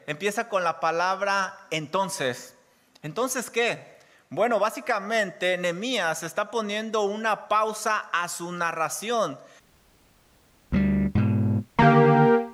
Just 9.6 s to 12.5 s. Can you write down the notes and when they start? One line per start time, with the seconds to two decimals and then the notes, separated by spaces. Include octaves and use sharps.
10.72 D2 F#3 G3
11.15 G#2 B2
11.79 D3 D#3 A#3 G4